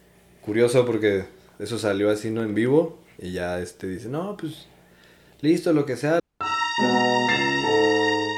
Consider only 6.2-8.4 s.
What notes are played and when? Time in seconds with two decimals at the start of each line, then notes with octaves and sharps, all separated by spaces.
6.41 A#5 E6
6.79 B2 G#3 B3
7.29 C#2 A6 C7 E7
7.64 G#2 A4